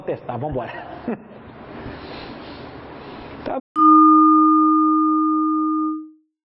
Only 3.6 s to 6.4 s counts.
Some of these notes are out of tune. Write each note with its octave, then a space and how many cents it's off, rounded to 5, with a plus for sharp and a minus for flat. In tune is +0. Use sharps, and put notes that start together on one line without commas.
D#4 +5 D#6 -40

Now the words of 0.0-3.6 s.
testar, vamos embora. então,